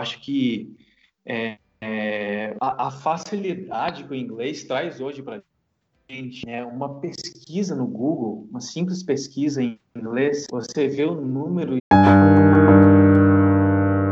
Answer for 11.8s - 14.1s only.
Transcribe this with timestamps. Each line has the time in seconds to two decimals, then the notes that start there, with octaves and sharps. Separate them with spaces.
11.91 G2 G#5
12.06 G2
12.21 D#3
12.37 D#3
12.53 D#3
12.68 G2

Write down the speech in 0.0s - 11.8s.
acho que é, é, a, a, facilidade que o inglês traz hoje para gente, é uma pesquisa no Google, uma simples pesquisa em inglês, você vê o número